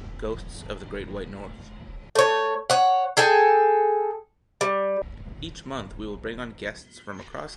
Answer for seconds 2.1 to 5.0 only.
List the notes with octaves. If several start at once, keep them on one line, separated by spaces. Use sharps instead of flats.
A3 C#5
C#5 F#5
G#4 A4 G5 G#5
G3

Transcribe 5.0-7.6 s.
Each month, we will bring on guests from across